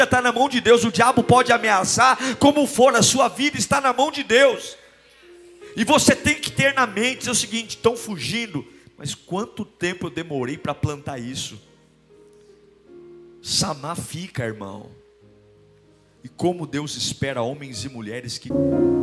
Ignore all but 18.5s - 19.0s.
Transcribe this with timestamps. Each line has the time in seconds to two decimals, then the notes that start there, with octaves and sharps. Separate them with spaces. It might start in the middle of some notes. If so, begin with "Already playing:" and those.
Already playing: F2 D3 C4 C#4
18.72 D#4 F4